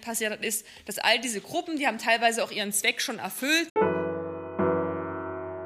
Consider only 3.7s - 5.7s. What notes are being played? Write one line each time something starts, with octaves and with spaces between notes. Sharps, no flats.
A4
F#2 E3 B4
F#2 E3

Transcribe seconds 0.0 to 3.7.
passiert hat, ist, dass all diese Gruppen, die haben teilweise auch ihren Zweck schon erfüllt,